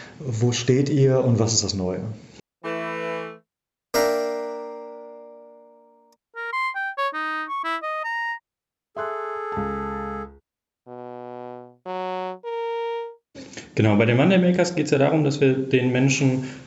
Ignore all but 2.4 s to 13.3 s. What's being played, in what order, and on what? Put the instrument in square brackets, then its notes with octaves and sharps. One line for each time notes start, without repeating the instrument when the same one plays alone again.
[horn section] E3 A3
[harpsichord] A#3 D4 E5 F5 G5 A#5
[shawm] A#4
C6
G5
C#5
D#4
C#6
E4
D#5
A#5
[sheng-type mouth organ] G#4 A4 [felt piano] E5 C6 F#6
[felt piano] C#2 A5
[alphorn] B2
F#3
A#4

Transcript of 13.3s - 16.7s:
Genau, bei den Monday Makers geht es ja darum, dass wir den Menschen